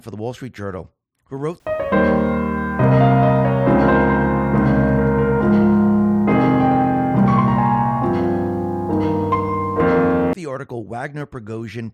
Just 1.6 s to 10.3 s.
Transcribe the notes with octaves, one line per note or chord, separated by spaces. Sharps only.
D#5
C#5
D#2 D#3 G3 C5
C2 C3 G3 A#3 D#5
D#5
F5
D#5
C#5
C#2 C#3 F3 C4 D#4 C5
A#4
C5
C5
C#2 C3 D#3 A#3 C#4
A#4
A#4
G#2 F3 G#3 A#4
F2 C3 D#3 G#4
G5
G5
C2 A#2 G3
C#6
C6
A#5
G#5
G2 F3 C4
G2 D#3 A#3 D#4
C6
F2 D#3 A#3 D#4